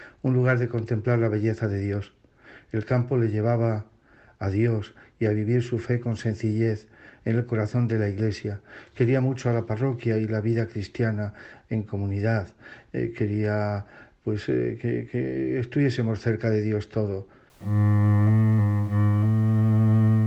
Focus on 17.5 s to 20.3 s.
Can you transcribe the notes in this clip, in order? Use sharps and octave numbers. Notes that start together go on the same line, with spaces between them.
G#2
A2
G#2
G#2
A2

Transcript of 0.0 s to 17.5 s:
un lugar de contemplar la belleza de Dios. El campo le llevaba a Dios y a vivir su fe con sencillez en el corazón de la iglesia. Quería mucho a la parroquia y la vida cristiana en comunidad. Eh, quería pues eh, que, estuviésemos cerca de Dios todo.